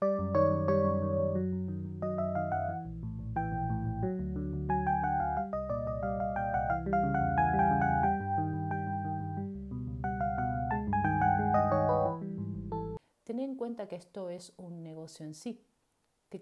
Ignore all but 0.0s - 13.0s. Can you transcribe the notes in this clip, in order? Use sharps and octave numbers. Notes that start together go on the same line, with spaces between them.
G3 D5
F#2
D#3 C#5
F#2
G3 C#5
F#2
D#3
F#2
F#3
F#2
D#3
F#2
F#3 D#5
F#2 E5
D#3 F5
F#2 F#5
E3
A#1
A2
A#1
E3 G5
A#1
A2
A#1
F#3
D2
D3
D2
F#3 G#5
D2 G5
D3 F#5
D2 F5
G3 F5
C2 D#5
A#2 D5
C2 D#5
G3 F5
C2 F5
A#2 G5
C2 F#5
E3 F5
G3
F5
C#3
F#5
E2
E3 G#5
G3
G5
C#3
F#5
E2
G3 G5
G2
D#3
G2
G3 G5
G2
D#3
G2
G3
C#2
B2
C#2
G3 F#5
C#2 F5
B2 F#5
C#2
G#3 A5
G2
G#5
D#3 G5
G2 F#5
G#3
G2 D#5
D#3 C#5
G2 B4
E3
G3
G#2
G#1
E3 A4